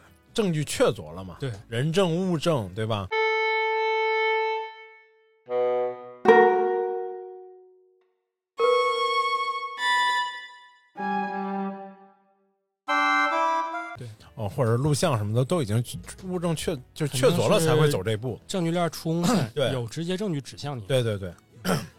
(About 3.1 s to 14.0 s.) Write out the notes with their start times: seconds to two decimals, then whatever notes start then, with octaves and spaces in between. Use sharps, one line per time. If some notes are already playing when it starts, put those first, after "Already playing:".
3.12 A4
5.48 B2
6.25 F#4 A#4
8.60 A#4 B4 C#6
9.79 B5 A6
10.97 G3 G#5
11.30 G3
12.88 D4 G5 C6 E6
13.31 E4 D6
13.73 F5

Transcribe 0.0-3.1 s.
证据确凿了嘛，对，人证物证，对吧？